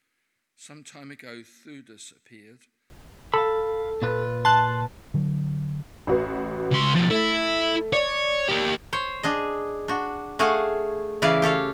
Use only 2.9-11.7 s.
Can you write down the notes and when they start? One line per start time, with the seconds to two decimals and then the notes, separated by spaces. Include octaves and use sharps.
3.34 A4 F5 B5
4.02 A#2 F4 B4
4.45 A5 C6 F#6
5.14 D3 F#3
6.07 A1 F#4 B4
6.71 C#2 C6
6.95 B2 F3 A6
7.10 A3 E4
7.93 C#5 D5
8.48 A#3 G4
8.93 C5 C#5
9.23 D4 G#4 D#5
9.88 D4 F#4
10.39 A3 F#4 G#4 F5 F#5 G#5
11.22 C#3 E3 E4 B4 D5 F5
11.42 G4 A4 C#5 F5